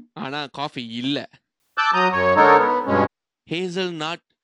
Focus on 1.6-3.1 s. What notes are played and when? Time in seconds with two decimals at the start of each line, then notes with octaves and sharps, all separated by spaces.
1.78 A5 D6 E6 F#6 G6
1.94 F#3 A#5 D#6 G6
2.13 F#2 C#5
2.36 D3 G#3 D#4 A4 A#4 C#5
2.57 B3
2.87 G2 B2 G#3 C#4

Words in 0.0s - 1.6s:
ஆனா காஃபி இல்ல.